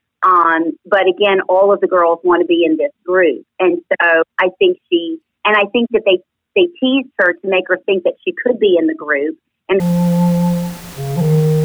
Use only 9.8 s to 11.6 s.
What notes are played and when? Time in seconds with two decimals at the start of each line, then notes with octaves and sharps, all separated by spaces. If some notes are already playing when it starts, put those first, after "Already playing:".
Already playing: F3
10.97 C#3
11.16 F3
11.21 D#3